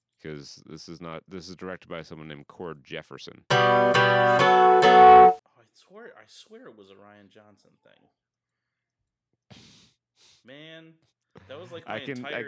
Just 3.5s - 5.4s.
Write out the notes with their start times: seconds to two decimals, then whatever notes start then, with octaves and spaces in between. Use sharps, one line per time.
3.51 B2 G3 B3
3.94 B2 G3 B3
4.39 F#3 B3 F#4 A4
4.82 F#3 B3 F#4 A4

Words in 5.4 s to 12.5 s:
Oh, I swear, I swear it was a Rian Johnson thing. Man, that was like my I can- entire.